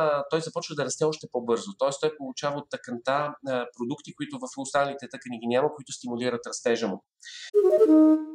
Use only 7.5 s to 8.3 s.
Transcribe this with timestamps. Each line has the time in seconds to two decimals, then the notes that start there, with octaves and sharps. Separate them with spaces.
7.55 G#4
7.63 F#4
7.71 D#5
7.79 A4
7.87 D#4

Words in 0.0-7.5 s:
той започва да расте още по-бързо. Т.е. той получава от тъканта продукти, които в останалите тъкани ги няма, които стимулират растежа му